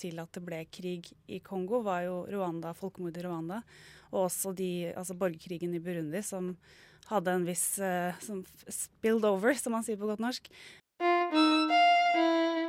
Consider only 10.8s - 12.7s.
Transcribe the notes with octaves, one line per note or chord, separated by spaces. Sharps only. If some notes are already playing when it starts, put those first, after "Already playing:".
F4
D#4 E6
F5
E4